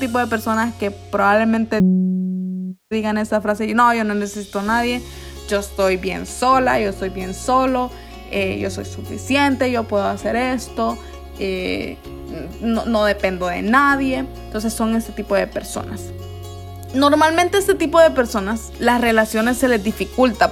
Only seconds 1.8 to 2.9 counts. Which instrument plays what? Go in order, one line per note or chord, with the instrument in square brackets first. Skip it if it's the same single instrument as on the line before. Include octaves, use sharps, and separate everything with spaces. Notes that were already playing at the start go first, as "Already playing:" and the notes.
Already playing: [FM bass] F#3